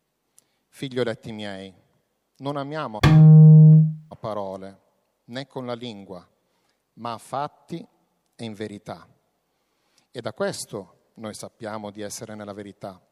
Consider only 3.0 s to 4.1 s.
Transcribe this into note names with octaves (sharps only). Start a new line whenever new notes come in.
D#3